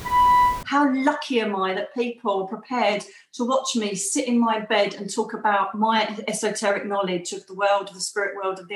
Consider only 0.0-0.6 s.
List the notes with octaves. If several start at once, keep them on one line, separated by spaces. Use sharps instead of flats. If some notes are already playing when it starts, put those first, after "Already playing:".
B5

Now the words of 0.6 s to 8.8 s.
How lucky am I that people are prepared to watch me sit in my bed and talk about my esoteric knowledge of the world, of the spirit world, of the